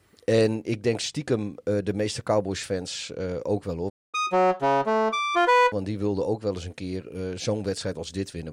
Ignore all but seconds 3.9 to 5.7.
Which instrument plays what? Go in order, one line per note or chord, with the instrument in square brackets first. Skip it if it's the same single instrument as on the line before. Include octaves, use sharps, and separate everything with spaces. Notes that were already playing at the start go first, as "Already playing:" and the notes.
[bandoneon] D#6
F#3
C#3
A3
D6
F4
B4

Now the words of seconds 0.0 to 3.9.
En ik denk stiekem eh, de meeste Cowboys-fans eh, ook wel hoor.